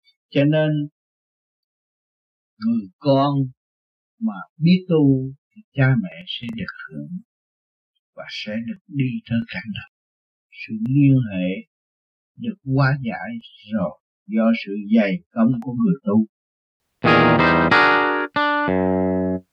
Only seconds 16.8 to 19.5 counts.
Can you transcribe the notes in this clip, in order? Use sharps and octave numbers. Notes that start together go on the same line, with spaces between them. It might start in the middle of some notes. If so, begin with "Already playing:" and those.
E2 A#2 D#3 D4 G#4 A#4
E2 G3 D#4 C5
D4 F#4 G#4 A#4
D4
F#2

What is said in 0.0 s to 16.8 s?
Cho nên, người con mà biết tu thì cha mẹ sẽ được hưởng và sẽ được đi tới cảnh đạo. Sự liên hệ được hóa giải rồi do sự dày công của người tu